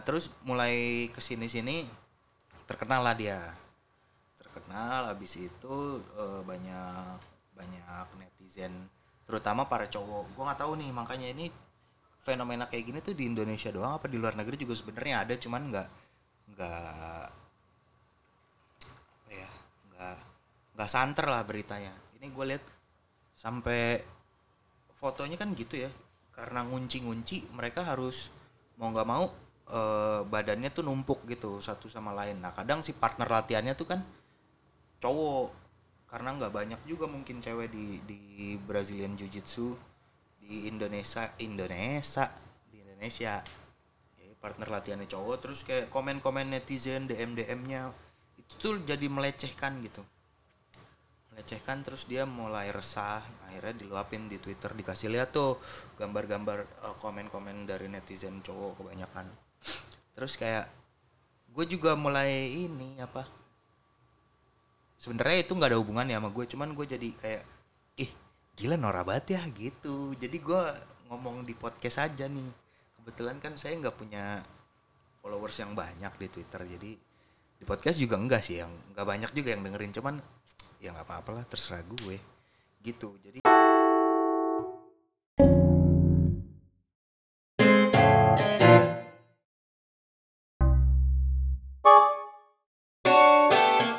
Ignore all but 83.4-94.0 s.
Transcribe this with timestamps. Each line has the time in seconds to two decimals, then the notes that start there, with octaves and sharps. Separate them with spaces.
83.45 E4 F#4 G4 A4
85.39 G1 F2 C#4
87.59 G#3 C4 C5
87.93 F2 A2 C#3
88.37 G#3 D#5 E5
88.59 G2 A#2 E3 F3 F4
90.61 C2
91.85 G#4 D5 C#6
93.05 D4 F#4 C#5
93.51 A3 B3 G4 A4
93.80 A#3